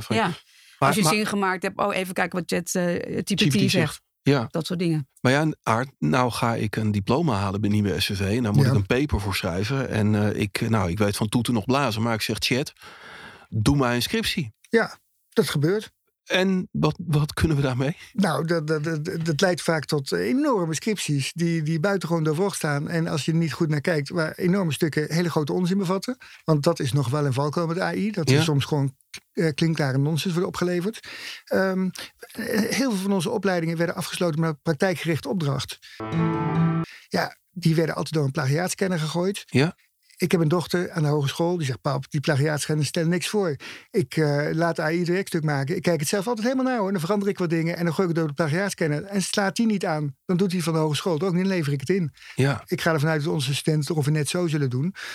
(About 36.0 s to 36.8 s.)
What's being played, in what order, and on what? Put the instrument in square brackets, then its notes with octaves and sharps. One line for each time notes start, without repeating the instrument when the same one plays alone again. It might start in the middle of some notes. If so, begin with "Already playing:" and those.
Already playing: [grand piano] A2
[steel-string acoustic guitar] E3
[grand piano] A3
[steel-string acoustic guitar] D3
[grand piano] G4
[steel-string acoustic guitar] E3